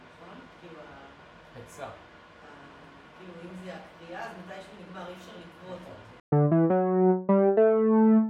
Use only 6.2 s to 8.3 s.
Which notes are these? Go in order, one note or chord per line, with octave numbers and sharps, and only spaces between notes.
D3
E3
F#3
G3
A3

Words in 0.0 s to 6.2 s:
נכון? כאילו, ה- היצע. כאילו אם זה הקריאה, אז מתישהו נגמר, אי אפשר לקרוא אותו,